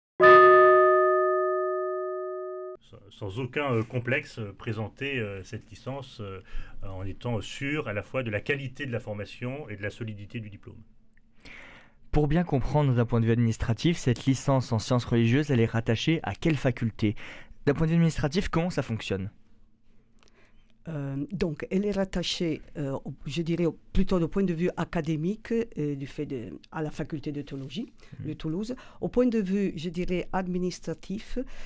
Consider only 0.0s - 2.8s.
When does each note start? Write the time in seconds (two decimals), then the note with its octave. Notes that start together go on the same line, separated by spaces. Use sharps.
0.20 F#4 D#5 D#6 A6